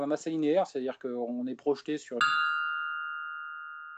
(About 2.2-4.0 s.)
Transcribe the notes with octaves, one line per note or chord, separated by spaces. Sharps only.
D#6 F6 F#6 G#6 F7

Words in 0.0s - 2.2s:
même assez linéaires, c'est-à-dire qu'on est projeté sur